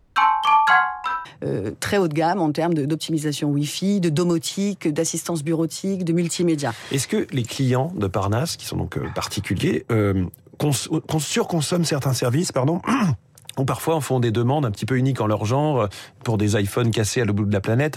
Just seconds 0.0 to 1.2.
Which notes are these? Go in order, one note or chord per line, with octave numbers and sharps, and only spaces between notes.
G#5 A5 C6 C#6 E6 G6
A5 C#6 D6 G7
F#5 G#5 C6 C#6 F6 G#6
B5 E6 G6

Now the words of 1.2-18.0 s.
euh, très haut de gamme en termes d'optimisation Wi-Fi, de domotique, d'assistance bureautique, de multimédia. Est-ce que les clients de Parnasse, qui sont donc euh, particuliers, cons surconsomment certains services, pardon ou parfois en font des demandes un petit peu uniques en leur genre pour des iPhones cassés à l'autre bout de la planète.